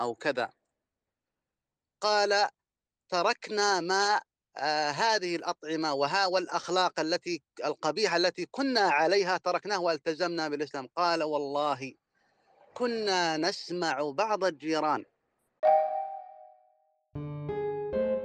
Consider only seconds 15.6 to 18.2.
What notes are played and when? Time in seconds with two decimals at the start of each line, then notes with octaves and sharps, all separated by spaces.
15.63 D#5 F#5 G5
17.15 D3
17.49 G#4
17.93 G#3 A3 C5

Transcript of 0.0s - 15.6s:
أو كذا. قال تركنا ما آه هذه الأطعمة وها والأخلاق التي القبيحة التي كنا عليها تركناه والتزمنا بالإسلام. قال والله كنا نسمع بعض الجيران